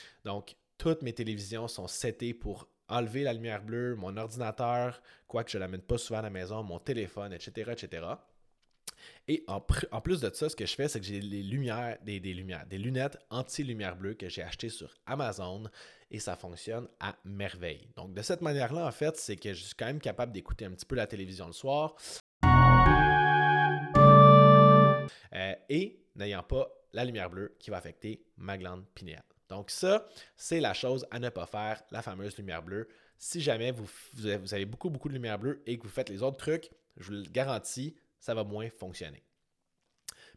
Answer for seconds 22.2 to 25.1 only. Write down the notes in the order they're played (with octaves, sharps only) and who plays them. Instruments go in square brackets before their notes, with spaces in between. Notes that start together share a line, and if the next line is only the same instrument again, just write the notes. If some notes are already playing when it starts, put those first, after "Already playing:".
[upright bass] E1 [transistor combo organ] F#5 A#5 C#6
[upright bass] D3 [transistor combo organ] F#4 G5 G#5
[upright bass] C#3 [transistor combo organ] G3 A3 [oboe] D5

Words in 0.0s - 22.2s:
Donc toutes mes télévisions sont setées pour enlever la lumière bleue, mon ordinateur, quoique je ne l'amène pas souvent à la maison, mon téléphone, etc., etc. Et en, plus de ça, ce que je fais, c'est que j'ai des lumières, des, lumières, des lunettes anti-lumière bleue que j'ai achetées sur Amazon et ça fonctionne à merveille. Donc de cette manière-là, en fait, c'est que je suis quand même capable d'écouter un petit peu la télévision le soir